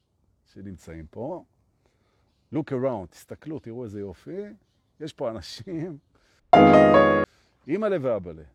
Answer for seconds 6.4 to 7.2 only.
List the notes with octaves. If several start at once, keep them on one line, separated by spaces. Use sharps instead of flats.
F2 D#3 G#3 B3 D#4 F5
D#5
C#5